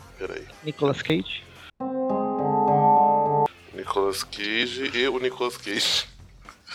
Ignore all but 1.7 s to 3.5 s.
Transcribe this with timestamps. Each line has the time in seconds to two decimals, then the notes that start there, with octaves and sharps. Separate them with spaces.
1.80 C4
2.09 G#3
2.38 D3
2.67 D3
2.96 G#3
3.26 D3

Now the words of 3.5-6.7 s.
Nicolas Cage e o Nicolas Cage.